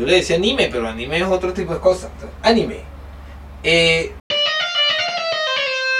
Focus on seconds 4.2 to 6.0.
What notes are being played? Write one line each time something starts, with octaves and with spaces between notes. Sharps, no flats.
D5
D#5
F5
D5
D#5
F5
F5
E5
D#5
C5
C#5
C5